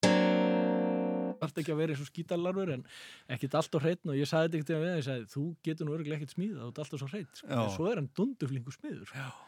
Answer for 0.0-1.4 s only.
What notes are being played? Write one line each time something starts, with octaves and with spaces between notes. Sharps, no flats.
F#3 A#3 C4 D4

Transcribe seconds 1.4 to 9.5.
þarft ekki að vera svo skítalarfur en ekkit allt og hreitn og ég sagði þetta ekkert við hann, ég sagði, þú getur nú örgulega ekkert smíða, þú ert alltaf svo hreitt, sko, Já. en svo er hann dunduflingu smiður, sko,